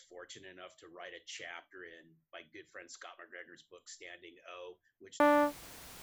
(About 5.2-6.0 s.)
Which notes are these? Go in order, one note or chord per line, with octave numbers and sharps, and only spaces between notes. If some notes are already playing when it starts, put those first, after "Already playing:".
Already playing: D4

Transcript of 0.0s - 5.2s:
fortunate enough to write a chapter in my good friend Scott McGregor's book, Standing O, which